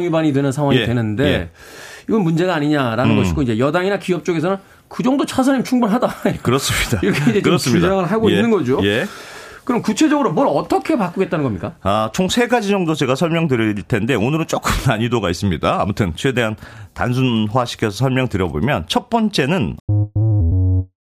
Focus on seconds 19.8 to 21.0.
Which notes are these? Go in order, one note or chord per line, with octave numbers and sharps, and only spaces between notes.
G#2
G#2
A2
G#2
E2
F#2